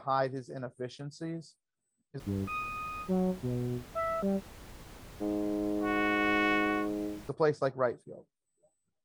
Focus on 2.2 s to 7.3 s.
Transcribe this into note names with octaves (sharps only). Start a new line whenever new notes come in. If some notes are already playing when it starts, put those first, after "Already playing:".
G2
D#6
F#3
B2
E5
G3
G#2
F#4